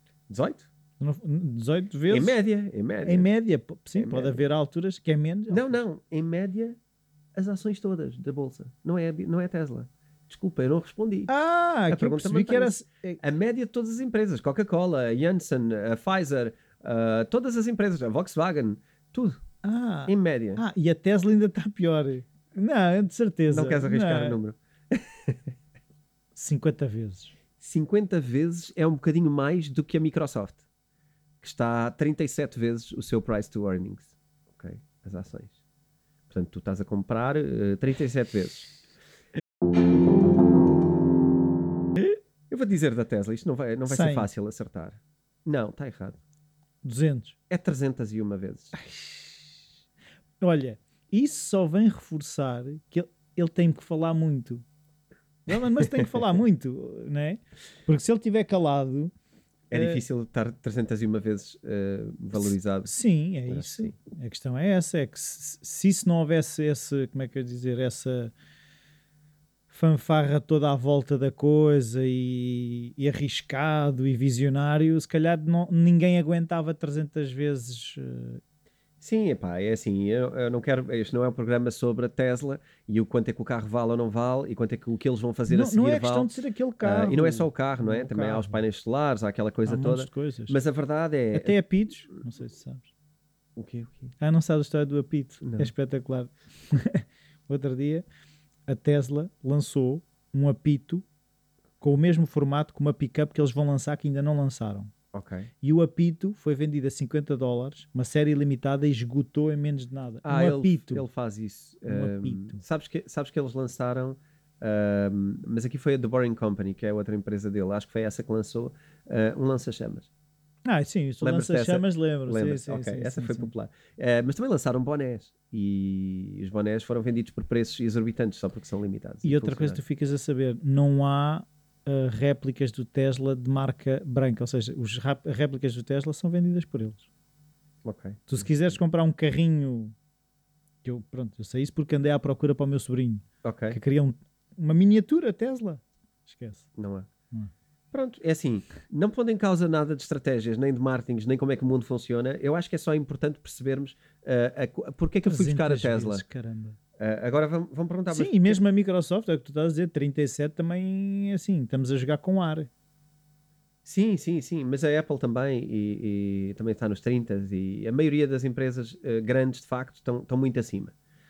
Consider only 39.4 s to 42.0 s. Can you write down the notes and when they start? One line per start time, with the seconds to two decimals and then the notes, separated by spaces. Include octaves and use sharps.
39.62 F2
39.77 F2
39.92 D#3
40.07 G3
40.23 F2
40.39 F2
40.54 D#3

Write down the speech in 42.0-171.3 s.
Eu vou dizer da Tesla, isto não vai, não vai ser 100. fácil acertar. Não, está errado. 200. É 301 vezes. Olha, isso só vem reforçar que ele, ele tem que falar muito. Não, mas tem que falar muito, não é? Porque se ele tiver calado, É Eh, difícil estar 301 vezes eh, valorizado. sim, é isso. sim. A questão é essa, é que se, se isso não houvesse esse, como é que eu ia dizer, essa fanfarra toda à volta da coisa e, e arriscado e visionário, se calhar não- ninguém aguentava 300 vezes. eh, Sim, epá, é assim, eu, eu não quero, este não é um programa sobre a Tesla e o quanto é que o carro vale ou não vale e quanto é que o que eles vão fazer a não, seguir não é vale. questão de ser aquele Ah, carro. e não é só o carro, não é? É Também há carro. os painéis solares, há aquela coisa Há um toda. Mas a verdade é. Até apitos, não sei se sabes. O quê? O quê? Ah, não sabes a história do apito? Não. É espetacular. Outro dia, a Tesla lançou um apito com o mesmo formato que uma pick-up que eles vão lançar que ainda não lançaram. Ok. E o apito foi vendido a 50 dólares, uma série limitada e esgotou em menos de nada. Ah, um ele, apito. ele faz isso. Um Ahm, apito. sabes, que, sabes que eles lançaram. ahm, mas aqui foi a The Boring Company, que é outra empresa dele. Acho que foi essa que lançou ah, um lança-chamas. Ah, sim, isso lança-chamas, lembro. Sim, Lembra-se? sim, ok, sim, essa sim, foi sim. popular. Ah, mas também lançaram bonés. E os bonés foram vendidos por preços exorbitantes só porque são limitados. E outra coisa que tu ficas a saber, não há réplicas do Tesla de marca branca, ou seja, os rap- réplicas do Tesla são vendidas por eles. Ok. Tu se quiseres comprar um carrinho, que eu, pronto, eu sei isso porque andei à procura para o meu sobrinho, Ok. que queria um- uma miniatura Tesla. Esquece. Não há. Não há. Pronto, é assim, não pondo em causa nada de estratégias, nem de marketing, nem como é que o mundo funciona, eu acho que é só importante percebermos ah, a co- porque é que eu fui buscar a 300 Tesla. vezes, caramba. Ah, agora vamos, vamos perguntar Sim, e mesmo a Microsoft, é o que tu estás a dizer, 37 também, assim, estamos a jogar com ar. Sim, sim, sim, mas a Apple também e, e também está nos 30 e a maioria das empresas uh, grandes de facto estão, estão muito acima.